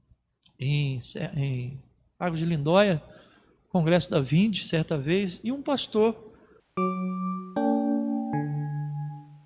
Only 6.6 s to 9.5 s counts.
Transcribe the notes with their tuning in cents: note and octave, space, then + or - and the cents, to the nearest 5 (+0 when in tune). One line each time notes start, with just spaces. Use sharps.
F#3 -5 D6 +0
A#3 -35 D4 -45 G5 +0
D3 +0 G#5 +0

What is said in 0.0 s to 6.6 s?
em, em Águas de Lindóia, congresso da Vinde, certa vez, e um pastor,